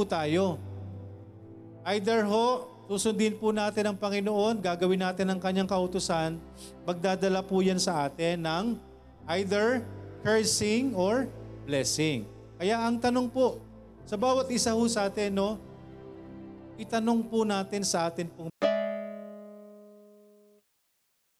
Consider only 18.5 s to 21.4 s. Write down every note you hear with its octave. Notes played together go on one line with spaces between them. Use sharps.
G#3 D5 E5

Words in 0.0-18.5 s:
tayo. Either ho, susundin po natin ang Panginoon, gagawin natin ang kanyang kautusan, magdadala po yan sa atin ng either cursing or blessing. Kaya ang tanong po, sa bawat isa ho sa atin, no, itanong po natin sa atin pong